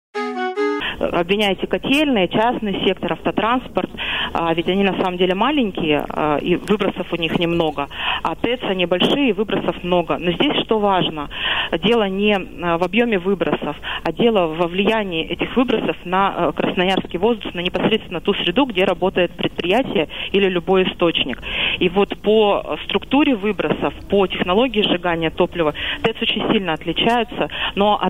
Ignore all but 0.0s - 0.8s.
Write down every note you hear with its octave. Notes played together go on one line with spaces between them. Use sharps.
B3 G#4
F#4
D4 G#4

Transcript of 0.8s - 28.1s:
обвиняете котельные, частный сектор, автотранспорт, а ведь они на самом деле маленькие, и выбросов у них немного, а ТЭЦ они большие, выбросов много. Но здесь что важно? Дело не в объеме выбросов, а дело во влиянии этих выбросов на красноярский воздух на непосредственно ту среду, где работает предприятие или любой источник. И вот по структуре выбросов, по технологии сжигания топлива ТЭЦ очень сильно отличаются, но а